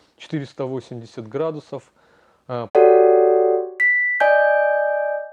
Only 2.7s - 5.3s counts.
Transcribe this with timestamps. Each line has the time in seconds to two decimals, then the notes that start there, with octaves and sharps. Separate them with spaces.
2.75 F#4 G4 A4 C#5 D5 F#5
3.80 B6
4.20 D5 D#5 G#5 G6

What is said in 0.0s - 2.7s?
480 градусов э,